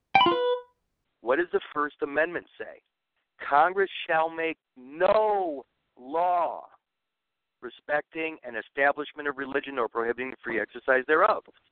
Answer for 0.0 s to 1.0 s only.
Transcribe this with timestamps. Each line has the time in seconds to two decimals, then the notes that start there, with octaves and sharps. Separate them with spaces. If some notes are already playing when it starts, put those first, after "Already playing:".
0.15 G5
0.21 B5
0.26 F4
0.31 B4